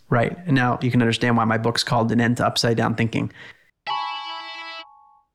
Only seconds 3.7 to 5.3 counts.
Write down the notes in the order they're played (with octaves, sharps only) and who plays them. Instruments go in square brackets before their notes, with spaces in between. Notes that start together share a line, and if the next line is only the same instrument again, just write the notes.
[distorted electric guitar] E5 B5 [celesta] G#5 A5 C#6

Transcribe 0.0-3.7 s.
Right. And now you can understand why my book's called An End to Upside Down Thinking.